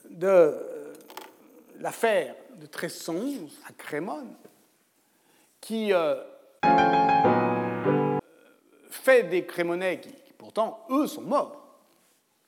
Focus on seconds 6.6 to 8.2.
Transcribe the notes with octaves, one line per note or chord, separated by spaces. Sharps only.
F3 A3 C#4 F4 G#5
G5
G#5
G#5
A#2 F#3 B3 D#4
D3 G3 B3